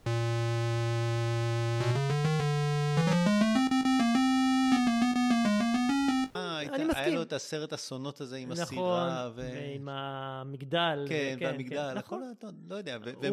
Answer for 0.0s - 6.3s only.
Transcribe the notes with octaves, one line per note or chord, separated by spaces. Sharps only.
A#2
B2
C#3
D3
D#3
D3
E3
F#3
F3
G#3
A3
C4
C4
C4
A#3
C4
B3
A#3
B3
B3
A#3
G#3
A#3
B3
C#4
C4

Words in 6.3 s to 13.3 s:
מה, אני מסכים. היה לו את הסרט אסונות הזה עם נכון, הסירה. ו... ועם המגדל. כן, וכן, והמגדל, כן, נכון. הכל, לא יודע, והם